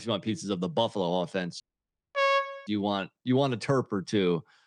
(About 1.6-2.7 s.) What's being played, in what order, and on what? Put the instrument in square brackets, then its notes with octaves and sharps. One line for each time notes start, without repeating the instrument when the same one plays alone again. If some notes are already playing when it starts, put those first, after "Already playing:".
[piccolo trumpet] C#5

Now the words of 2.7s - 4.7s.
You want you want a terp or two.